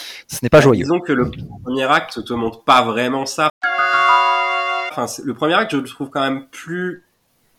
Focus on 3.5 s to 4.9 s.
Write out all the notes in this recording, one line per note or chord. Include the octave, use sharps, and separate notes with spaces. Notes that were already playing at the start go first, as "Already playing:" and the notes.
F#4 C#5 F5 F6 G#6
D#6 F#6
C#6 F6
B5 D#6